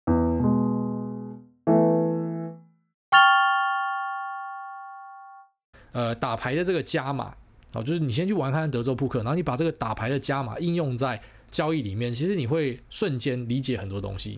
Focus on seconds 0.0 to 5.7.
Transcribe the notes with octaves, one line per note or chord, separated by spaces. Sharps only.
E2
B2 G#3
E3 A3 B3
G5 C#6 F6 A6 F7 G7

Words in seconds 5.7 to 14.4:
呃打牌的这个加码，哦，就是你先去玩看德州扑克，然后你把这个打牌的加码应用在交易里面，其实你会瞬间理解很多东西。